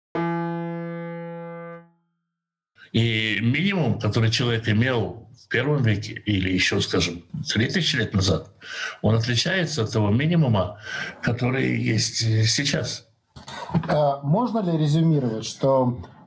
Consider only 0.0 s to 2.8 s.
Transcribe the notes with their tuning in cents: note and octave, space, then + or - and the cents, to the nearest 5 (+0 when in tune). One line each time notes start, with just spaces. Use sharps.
E3 +40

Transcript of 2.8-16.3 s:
И минимум, который человек имел в первом веке или еще, скажем, 3000 лет назад, он отличается от того минимума, который есть сейчас. А можно ли резюмировать, что